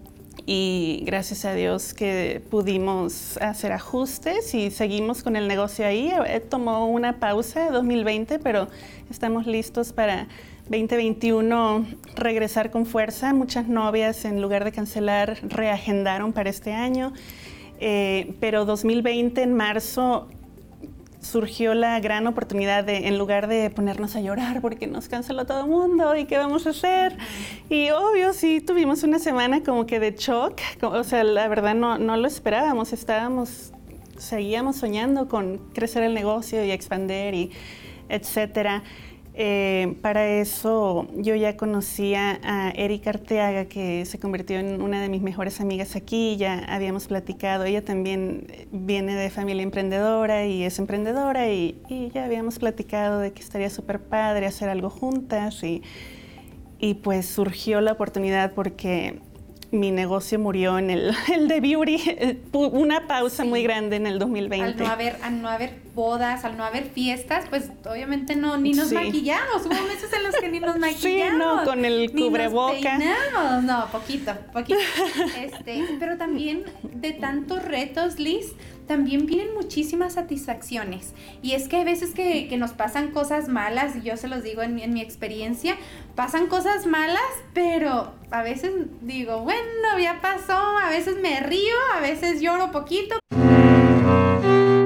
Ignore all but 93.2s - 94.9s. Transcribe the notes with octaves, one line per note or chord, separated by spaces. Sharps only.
F2 B2
F#2
B2 G4